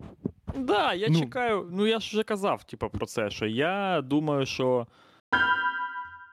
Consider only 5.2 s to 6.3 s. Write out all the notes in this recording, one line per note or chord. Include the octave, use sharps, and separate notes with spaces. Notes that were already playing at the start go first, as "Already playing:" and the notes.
B5 F6 G6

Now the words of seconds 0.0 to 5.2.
Да, я Ну. чекаю. Ну, я ж вже казав, типу, про це, що я думаю, що.